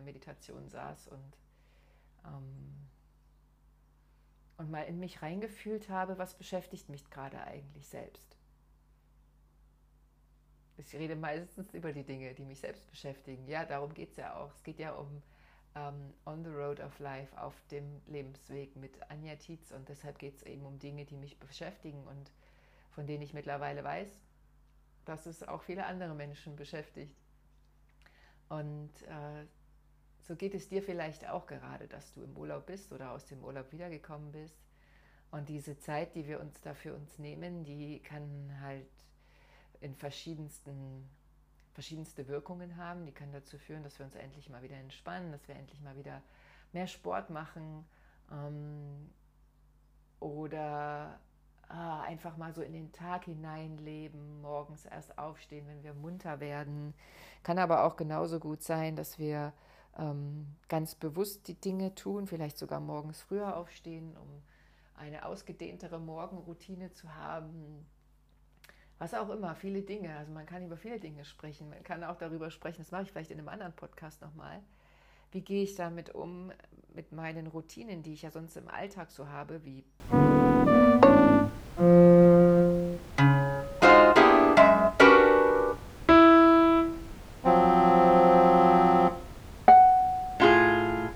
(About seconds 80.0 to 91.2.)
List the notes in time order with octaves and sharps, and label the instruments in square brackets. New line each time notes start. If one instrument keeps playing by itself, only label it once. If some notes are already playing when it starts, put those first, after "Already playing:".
[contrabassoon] D#1 [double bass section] D3 [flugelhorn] B3
[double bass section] A#3 B3 [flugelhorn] D5
[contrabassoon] A1 [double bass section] G#2 [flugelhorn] D4 [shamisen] C#5
[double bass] F3
[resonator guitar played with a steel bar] C#3
G#3 D#4 F4 F#4 C5
A#3 B3 D4 E4 G4 G#4
F#2 G#3 E5
C#4 D4 F#4 G4 A#4 B4
[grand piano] E4
[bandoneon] F3 F#3 C4
[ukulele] F#5
[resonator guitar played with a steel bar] A2 F4 G#4